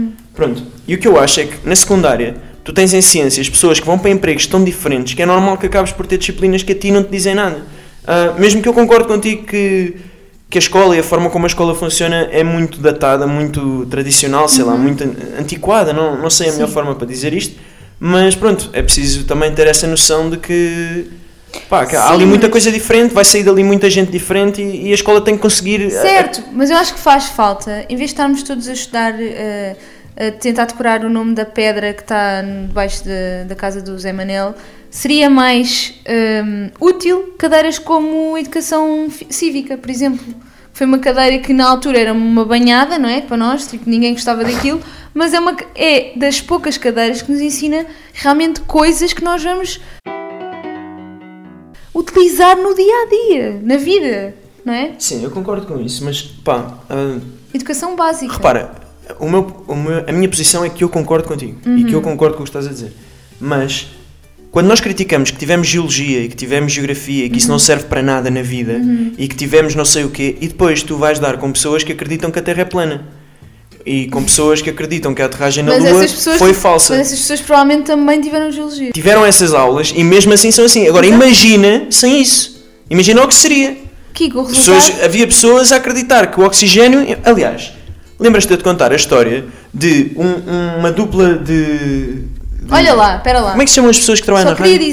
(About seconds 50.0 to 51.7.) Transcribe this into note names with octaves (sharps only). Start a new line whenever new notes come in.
F#3 E4 G4
F#3
F#4
F#2 E4
D#4 F#4
F#2
F#3
F#3
E2